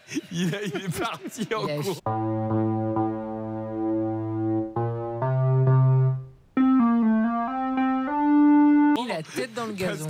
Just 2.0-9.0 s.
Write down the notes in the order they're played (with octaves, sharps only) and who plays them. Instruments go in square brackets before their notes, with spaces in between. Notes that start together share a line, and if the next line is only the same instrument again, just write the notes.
[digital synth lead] A2
A2
A2
A#2
C3
C3
C4
A#3
A3
A#3
C4
C4
D4